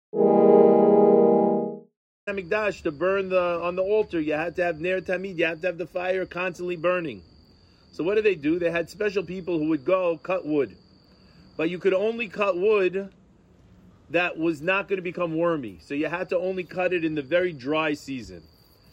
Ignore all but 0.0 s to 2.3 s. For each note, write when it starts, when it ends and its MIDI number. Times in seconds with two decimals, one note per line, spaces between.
0.16 1.81 52
0.16 1.81 55
0.16 1.81 56
0.16 1.81 58
0.16 1.81 68
0.16 1.81 70